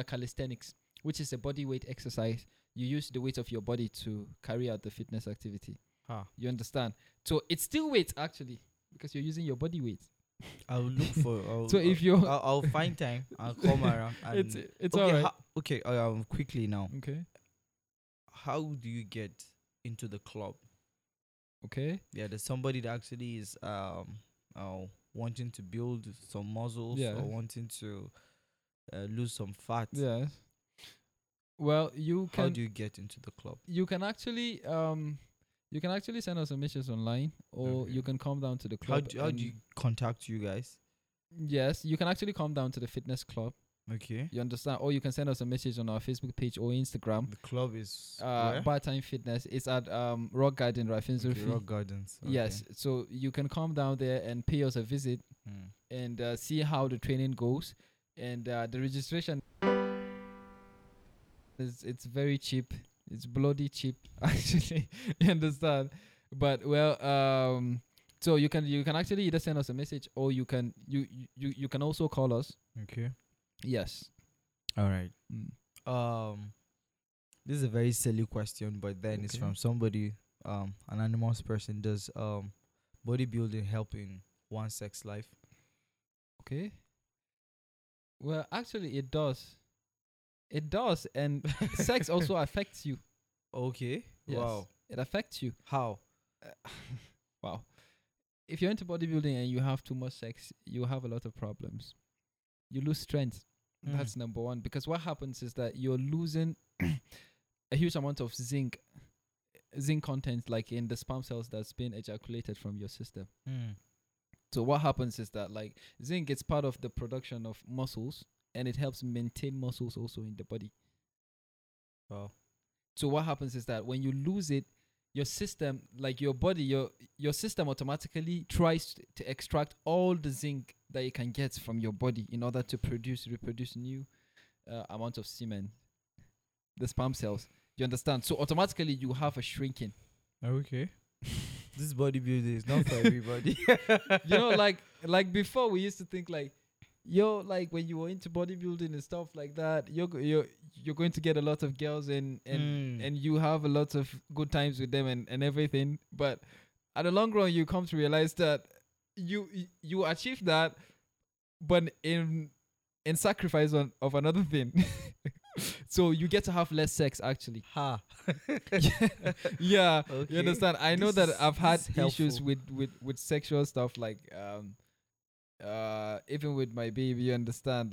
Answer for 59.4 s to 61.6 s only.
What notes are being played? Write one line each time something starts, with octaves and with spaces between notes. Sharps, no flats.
G3 B3